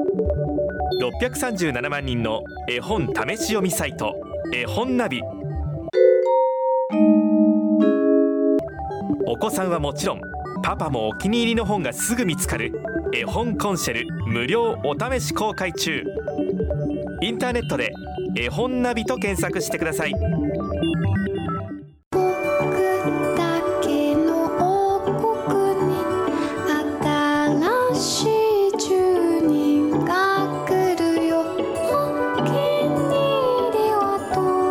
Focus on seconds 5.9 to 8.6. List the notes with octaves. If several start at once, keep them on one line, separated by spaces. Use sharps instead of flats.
F#4 A4 B4 C5
C5 A#5
G#3 A3 D#4 D#5
C#4 E4 G#4 D#5